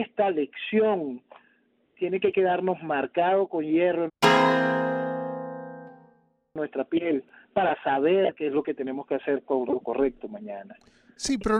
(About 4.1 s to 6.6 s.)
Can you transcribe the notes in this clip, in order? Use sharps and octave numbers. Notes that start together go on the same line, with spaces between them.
E3 A#3 C4 G#4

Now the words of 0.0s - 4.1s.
esta lección tiene que quedarnos marcado con hierro en